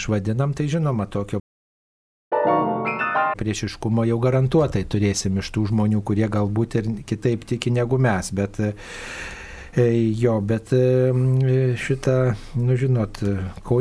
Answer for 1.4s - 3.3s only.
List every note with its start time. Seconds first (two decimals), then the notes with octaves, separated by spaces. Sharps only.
2.32 A4 B4 D5 D#5 A5 A#5
2.45 B1 D#3 F#4 F5 A#5 C#6
2.60 F1
2.85 E6 C7 D7 D#7
2.99 D#6 F#6 A6 E7
3.14 D#5 G5 C6 F6 A6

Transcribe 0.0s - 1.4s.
išvadinam, tai žinoma, tokio